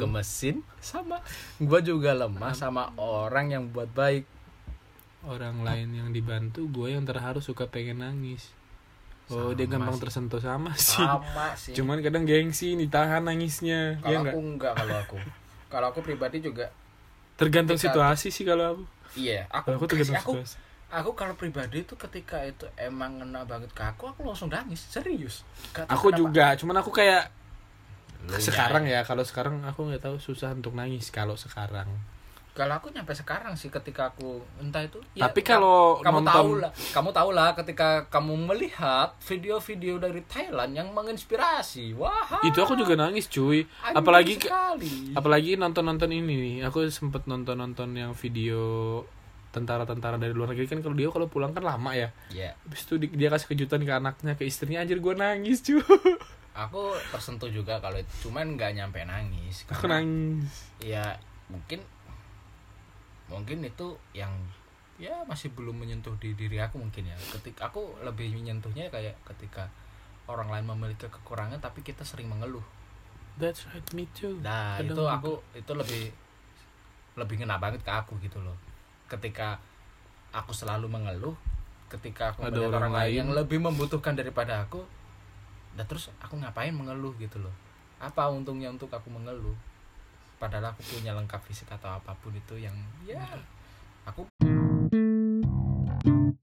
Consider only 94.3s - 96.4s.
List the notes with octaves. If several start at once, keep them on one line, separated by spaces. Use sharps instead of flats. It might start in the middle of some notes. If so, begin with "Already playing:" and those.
A1 B2 D#3
A3
F#1 C2
F1
D2 G2 C3 D4